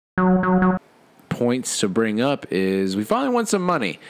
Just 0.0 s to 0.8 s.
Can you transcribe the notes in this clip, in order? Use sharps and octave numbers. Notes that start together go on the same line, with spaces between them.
F#3
F#3
F#3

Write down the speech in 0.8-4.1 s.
points to bring up is we finally won some money.